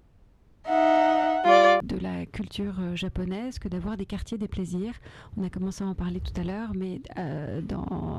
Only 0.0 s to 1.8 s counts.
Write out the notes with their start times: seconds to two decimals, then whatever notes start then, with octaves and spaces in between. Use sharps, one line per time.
0.68 D#4 E5 F#5
1.44 G3 F4 D5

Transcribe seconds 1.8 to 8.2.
de la culture euh, japonaise que d'avoir des quartiers des plaisirs. On a commencé à en parler tout à l'heure, mais euh,